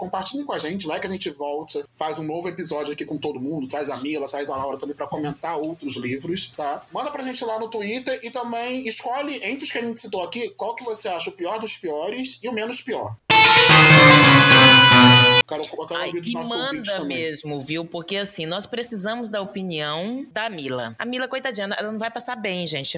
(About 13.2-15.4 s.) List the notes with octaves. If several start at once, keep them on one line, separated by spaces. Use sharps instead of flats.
A4
A#4
B4
D#3 C5
D#3
D3
B4
C#3
C3 B4
B2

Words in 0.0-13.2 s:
Compartilhem com a gente, vai que a gente volta, faz um novo episódio aqui com todo mundo, traz a Mila, traz a Laura também pra comentar outros livros, tá? Manda pra gente lá no Twitter e também escolhe entre os que a gente citou citou aqui, qual que você acha o pior dos piores e o menos pior?